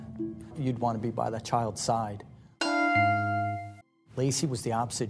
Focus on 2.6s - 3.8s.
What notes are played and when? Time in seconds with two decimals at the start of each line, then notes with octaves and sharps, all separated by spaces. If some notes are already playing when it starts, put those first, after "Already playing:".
2.61 D4 E4 F5
2.95 G#2 C7